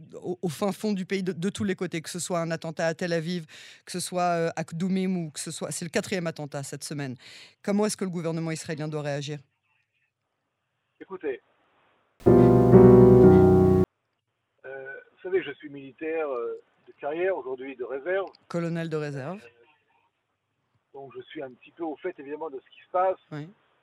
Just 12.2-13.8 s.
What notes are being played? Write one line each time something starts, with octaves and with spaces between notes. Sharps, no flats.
C2 B2 F3 G3 F4
C2 B2 F#3 G3 F#4
F#2 D#3 F#3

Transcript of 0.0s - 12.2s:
au, fin fond du pays de, tous les côtés, que ce soit un attentat à Tel Aviv, que ce soit à Kdoumim ou que ce soit... C'est le quatrième attentat cette semaine. Comment est-ce que le gouvernement israélien doit réagir? Écoutez,